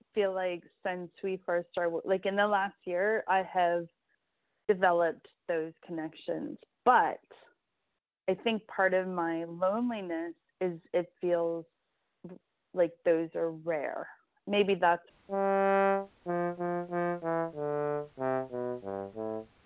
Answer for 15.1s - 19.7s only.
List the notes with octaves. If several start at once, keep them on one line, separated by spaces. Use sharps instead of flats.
G3
F3
F3
F3
E3
D3
C3
B2
G2
A2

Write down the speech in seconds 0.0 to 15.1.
feel like since we first started, like in the last year, I have developed those connections. But I think part of my loneliness is it feels like those are rare. Maybe that's